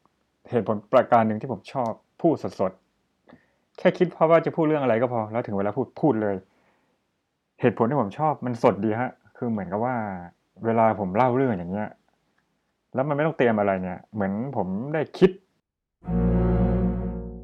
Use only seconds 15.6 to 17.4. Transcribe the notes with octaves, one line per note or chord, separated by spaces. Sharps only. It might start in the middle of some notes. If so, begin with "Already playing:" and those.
A#1 F3 F#3 A#3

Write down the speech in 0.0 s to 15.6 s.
เหตุผลประการหนึ่งที่ผมชอบ พูดสดๆ แค่คิดเพราะว่าจะพูดเรื่องอะไรก็พอ แล้วถึงเวลาพูดพูดเลยเหตุผลที่ผมชอบมันสดดีฮะ คือเหมือนกับว่าเวลาผมเล่าเรื่องอย่างเงี้ยแล้วมันไม่ต้องเตรียมอะไรเนี่ย เหมือนผมได้คิด